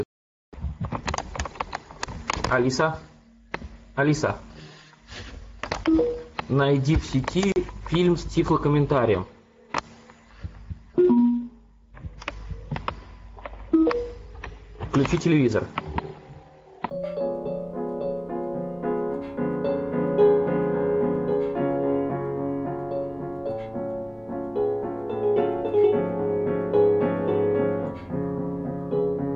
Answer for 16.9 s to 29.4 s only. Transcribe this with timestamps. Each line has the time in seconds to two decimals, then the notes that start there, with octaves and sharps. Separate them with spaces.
16.91 F3 C#5
17.04 D5
17.17 G#3 B3 F4 G#4 A4 C#5
17.45 F3 A4 C#5
17.73 G#3 B3 F4 G#4
18.01 F3 A4 C#5
18.28 G#3 B3 F4 G#4
18.55 F3
18.83 G#3 B3 F4 G#4
19.10 F#2
19.37 D3 F3 G#3 B3
19.64 F#2 A4 C#5
19.92 D3 F3 G#3 B3
20.18 F#2 G#4 B4
20.46 D3 F3 G#3 B3
20.74 F#2
21.00 D3 F3 G#3 B3
21.28 F#2 G#4 B4
21.55 C#3 F#3 C#4 F4
21.83 F#2
22.09 C#3 F#3 C#4 F4
22.37 F#2
22.65 C#3 F#3 C#4 F4
22.91 F#2 A4 C#5
23.18 C#3 F#3 C#4 F4
23.46 A2 A4 C#5
23.73 F#3 A3 C#4 F4
24.01 A2
24.28 F#3 A3 C#4 F4
24.55 A2 G#4 B4
24.82 F#3 A3 C#4 F4
25.10 A2 A4
25.23 G#4
25.36 F#3 A3 C#4 F4 F#4 A4
25.64 G#2 A4
25.74 G#4
25.84 F#4 A4
25.92 F3 A3 C#4
26.19 G#2
26.46 F3 A3 C#4
26.73 G#2 G#4 B4
27.00 F3 A3 C#4
27.28 G#2 F#4 A4
27.55 F3 A3 C#4
27.83 F2
28.10 C#3 F3
28.37 F2
28.65 C#3 F3
28.91 F2 G#4 B4
29.18 C#3